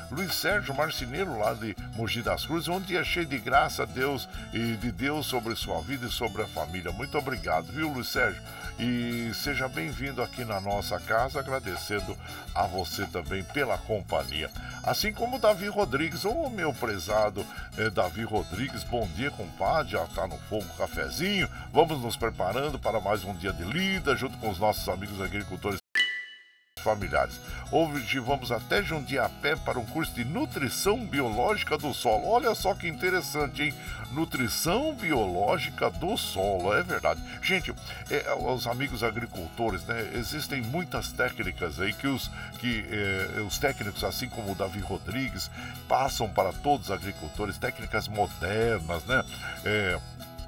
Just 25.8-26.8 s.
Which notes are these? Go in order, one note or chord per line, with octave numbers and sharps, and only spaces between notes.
A6 B6 F#7